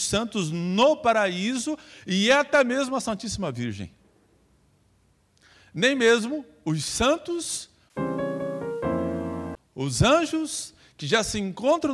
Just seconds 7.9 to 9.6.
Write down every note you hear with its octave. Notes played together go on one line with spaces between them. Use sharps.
C#3 E3 G3 C4 C5
C#5
C#5
A#4
F2 E3 A#3 C#4 E4 C5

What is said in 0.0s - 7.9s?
santos no paraíso e até mesmo a Santíssima Virgem. Nem mesmo os santos,